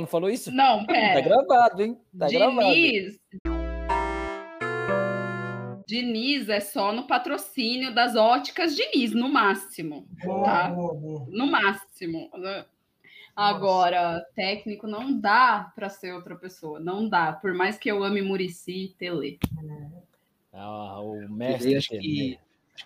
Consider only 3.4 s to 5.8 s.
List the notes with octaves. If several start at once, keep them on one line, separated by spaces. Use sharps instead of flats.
A#1 E4
G3 F5 A#5 B5
B2 F4 A4
G3 G#4 B4 D5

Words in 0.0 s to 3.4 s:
não falou isso? Não, pera. Tá gravado, hein? Tá Diniz, gravado.